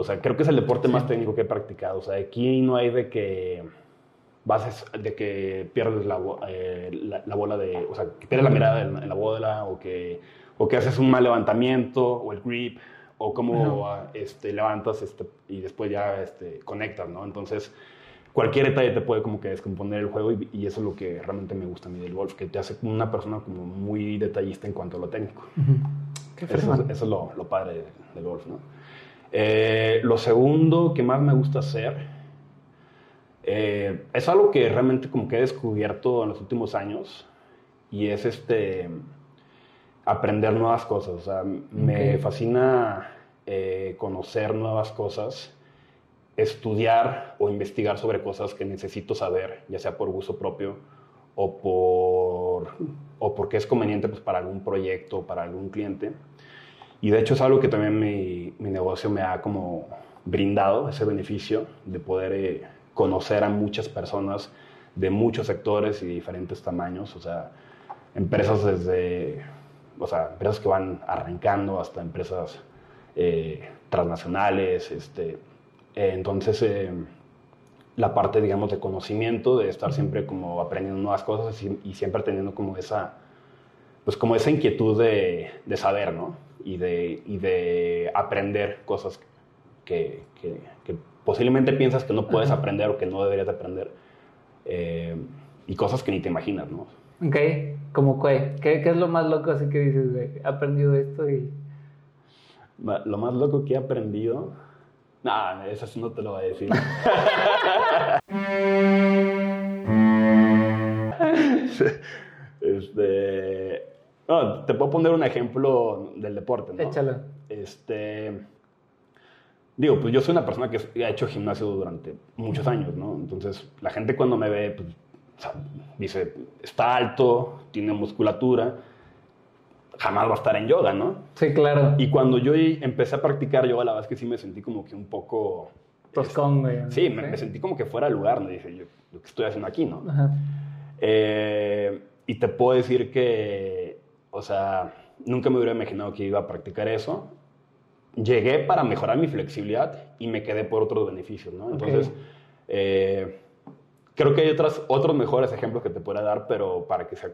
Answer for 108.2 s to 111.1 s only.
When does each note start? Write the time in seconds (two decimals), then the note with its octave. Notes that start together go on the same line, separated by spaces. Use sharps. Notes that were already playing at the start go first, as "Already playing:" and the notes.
108.31 G3
109.87 A2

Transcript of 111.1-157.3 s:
este... te puedo poner un ejemplo del deporte, ¿no? Échalo. Este... Digo, pues yo soy una persona que ha hecho gimnasio durante muchos años, ¿no? Entonces, la gente cuando me ve, pues, dice, está alto, tiene musculatura, jamás va a estar en yoga, ¿no? Sí, claro. Y cuando yo empecé a practicar yoga, la verdad es que sí me sentí como que un poco... Toscón, güey. Sí, me, sentí como que fuera el lugar, ¿no? Dije, yo, que estoy haciendo aquí, ¿no? Ajá. Eh, y te puedo decir que, o sea, nunca me hubiera imaginado que iba a practicar eso. Llegué para mejorar mi flexibilidad y me quedé por otros beneficios, ¿no? Entonces, eh, creo que hay otras, otros mejores ejemplos que te pueda dar, pero para que sea